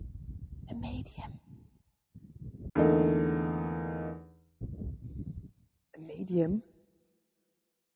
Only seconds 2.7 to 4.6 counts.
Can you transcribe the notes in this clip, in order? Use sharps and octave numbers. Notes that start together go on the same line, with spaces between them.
E2 D3 A3 A#3 D#4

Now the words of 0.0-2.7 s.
Een medium.